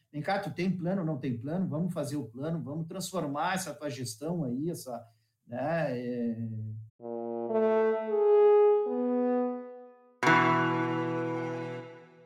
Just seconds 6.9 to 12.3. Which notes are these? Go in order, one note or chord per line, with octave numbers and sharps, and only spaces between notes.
A#2
A3
G#4
B3
B2 E3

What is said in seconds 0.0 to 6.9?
Vem cá, tu tem plano ou não tem plano? Vamos fazer o plano, vamos transformar essa tua gestão aí, essa. Né, é,